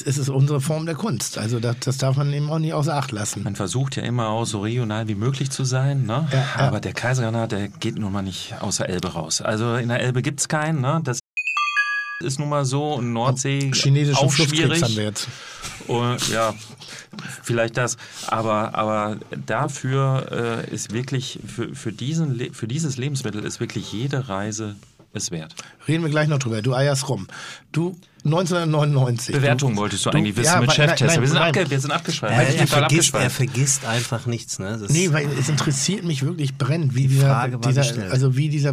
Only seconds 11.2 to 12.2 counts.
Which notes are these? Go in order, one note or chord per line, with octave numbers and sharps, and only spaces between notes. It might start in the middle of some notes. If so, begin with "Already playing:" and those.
D#7
E7
D6
D#7
G#6